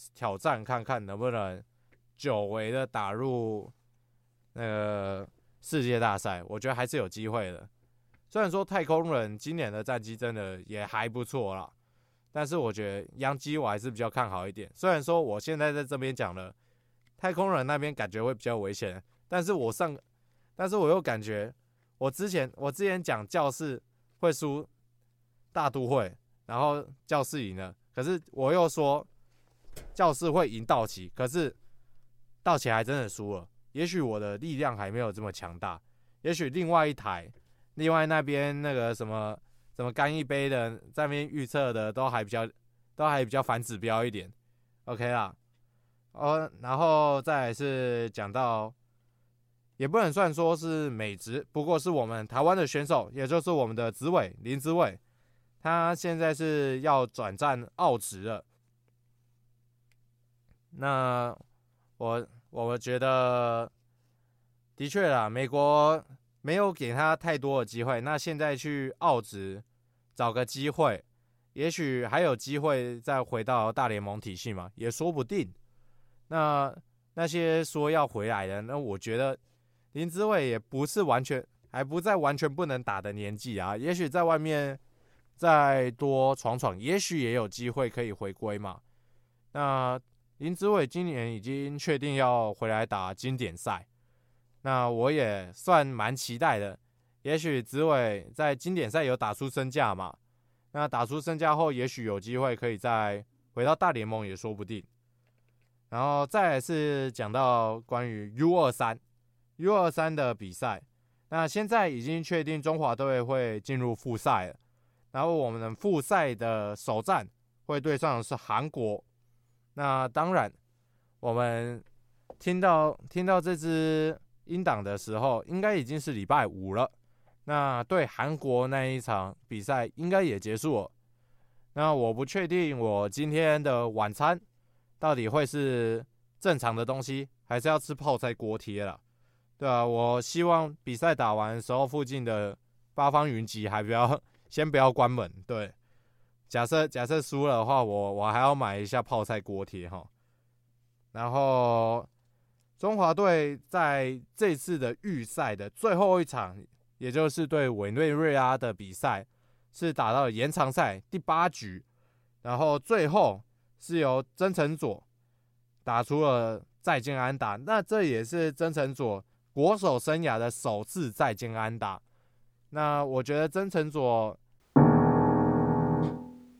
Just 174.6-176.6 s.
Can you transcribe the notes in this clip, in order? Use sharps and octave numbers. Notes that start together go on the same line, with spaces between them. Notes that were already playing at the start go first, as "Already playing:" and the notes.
E1 D#2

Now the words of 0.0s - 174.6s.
挑战看看能不能久违的打入那个世界大赛，我觉得还是有机会的。虽然说太空人今年的战绩真的也还不错啦，但是我觉得央基我还是比较看好一点。虽然说我现在在这边讲了，太空人那边感觉会比较危险，但是我上，但是我又感觉我之前我之前讲教室会输大都会，然后教室赢了，可是我又说教室会赢道奇，可是道奇还真的输了。也许我的力量还没有这么强大，也许另外一台。另外那边那个什么什么干一杯的，在那边预测的都还比较都还比较反指标一点，OK 啦，哦，然后再是讲到，也不能算说是美职，不过是我们台湾的选手，也就是我们的子伟林子伟，他现在是要转战澳职了。那我我觉得的确啦，美国。没有给他太多的机会，那现在去澳职找个机会，也许还有机会再回到大联盟体系嘛，也说不定。那那些说要回来的，那我觉得林志伟也不是完全还不在完全不能打的年纪啊，也许在外面再多闯闯，也许也有机会可以回归嘛。那林志伟今年已经确定要回来打经典赛。那我也算蛮期待的，也许紫伟在经典赛有打出身价嘛，那打出身价后，也许有机会可以再回到大联盟也说不定。然后再来是讲到关于 U 二三 U 二三的比赛，那现在已经确定中华队会进入复赛了，然后我们的复赛的首战会对上的是韩国。那当然，我们听到听到这支。英党的时候，应该已经是礼拜五了。那对韩国那一场比赛，应该也结束了。那我不确定我今天的晚餐到底会是正常的东西，还是要吃泡菜锅贴了。对啊，我希望比赛打完的时候，附近的八方云集还不要先不要关门。对，假设假设输了的话，我我还要买一下泡菜锅贴哈。然后。中华队在这次的预赛的最后一场，也就是对委内瑞拉的比赛，是打到了延长赛第八局，然后最后是由曾承佐打出了再见安打，那这也是曾承佐国手生涯的首次再见安打。那我觉得曾承佐